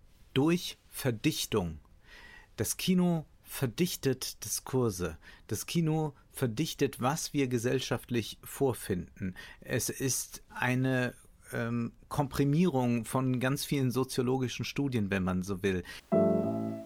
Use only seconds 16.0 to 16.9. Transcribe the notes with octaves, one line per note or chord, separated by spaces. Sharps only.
G2 F3 A3 E5
A1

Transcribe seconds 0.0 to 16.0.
durch Verdichtung. Das Kino verdichtet Diskurse. Das Kino verdichtet, was wir gesellschaftlich vorfinden. Es ist eine ähm, Komprimierung von ganz vielen soziologischen Studien, wenn man so will.